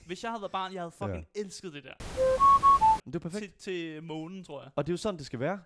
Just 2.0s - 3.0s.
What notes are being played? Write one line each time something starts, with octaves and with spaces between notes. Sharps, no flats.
C5
C#6
C#6
A5